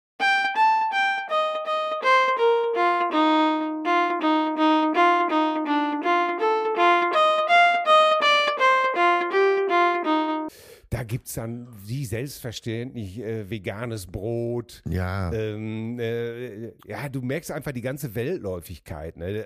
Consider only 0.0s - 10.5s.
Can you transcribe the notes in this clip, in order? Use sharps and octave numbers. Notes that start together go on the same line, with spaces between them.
G5
A5
G5
D#5
D#5
C5
A#4
F4
D#4
F4
D#4
D#4
F4
D#4
D4
F4
A4
F4
D#5
F5
D#5
D5
C5
F4
G4
F4
D#4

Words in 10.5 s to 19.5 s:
da gibt's dann wie selbstverständlich äh, veganes Brot. Ja, Ähm, äh, ja, du merkst einfach die ganze Weltläufigkeit, ne?